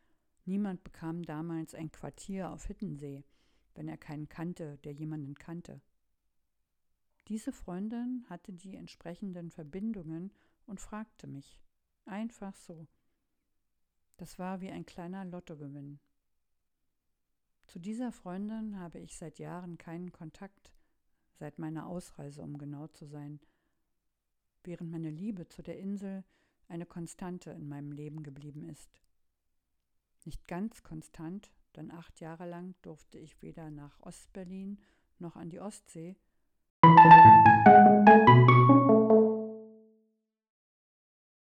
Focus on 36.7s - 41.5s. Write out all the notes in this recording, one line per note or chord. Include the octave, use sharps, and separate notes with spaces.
E3 B5
A5
E3
A5
A2
A2 G#5
G#3 F#5
G#3
A3 G#5
B2 B5
B2 C#6
C#4
A3
A3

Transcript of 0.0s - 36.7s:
Niemand bekam damals ein Quartier auf Hittensee, wenn er keinen kannte, der jemanden kannte. Diese Freundin hatte die entsprechenden Verbindungen und fragte mich. Einfach so. Das war wie ein kleiner Lottogewinn. Zu dieser Freundin habe ich seit Jahren keinen Kontakt, seit meiner Ausreise, um genau zu sein, während meine Liebe zu der Insel eine Konstante in meinem Leben geblieben ist. Nicht ganz konstant, denn acht Jahre lang durfte ich weder nach Ostberlin noch an die Ostsee,